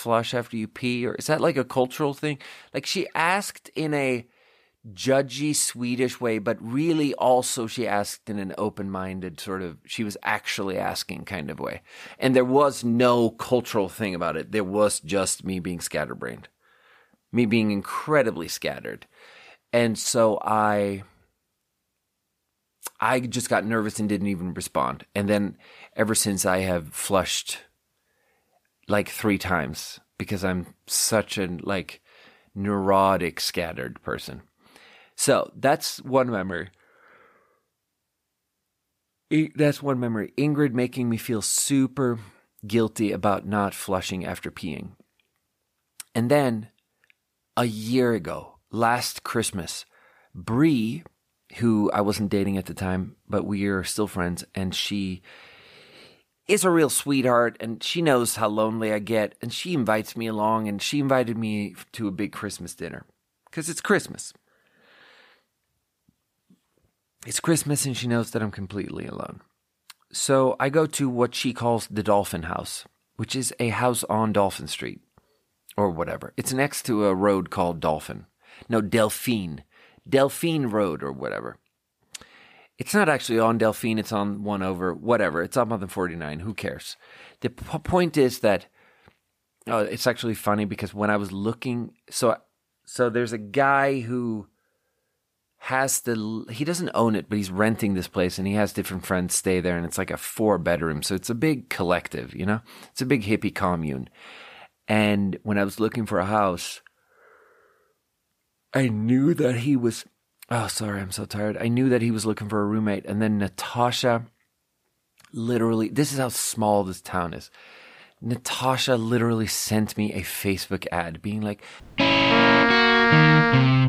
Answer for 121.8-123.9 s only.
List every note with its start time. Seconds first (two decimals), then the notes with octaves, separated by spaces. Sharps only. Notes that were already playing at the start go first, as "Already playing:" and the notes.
122.00 C#4 E4
122.31 A#3
122.70 F#4
123.12 D#3
123.53 C3